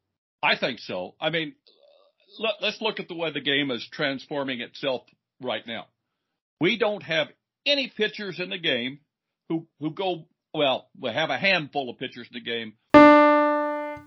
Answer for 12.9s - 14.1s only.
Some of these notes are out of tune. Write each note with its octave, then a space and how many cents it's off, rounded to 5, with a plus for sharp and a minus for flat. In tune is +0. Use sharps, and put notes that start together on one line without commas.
D4 +15